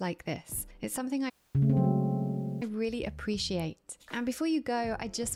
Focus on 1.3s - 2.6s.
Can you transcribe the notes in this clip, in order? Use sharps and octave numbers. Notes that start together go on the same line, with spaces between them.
C#3
A3
C4
F#3
G#3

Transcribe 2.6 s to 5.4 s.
really appreciate. And before you go, I just